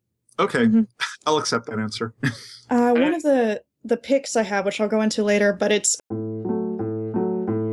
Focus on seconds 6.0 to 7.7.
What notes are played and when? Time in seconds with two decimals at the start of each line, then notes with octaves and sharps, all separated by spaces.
6.10 A2
6.45 F#3 A3
6.79 A2
7.14 F#3 A3
7.48 A2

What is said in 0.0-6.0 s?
Okay, Mhm. I'll accept that answer. Uh, one of the the picks I have, which I'll go into later, but it's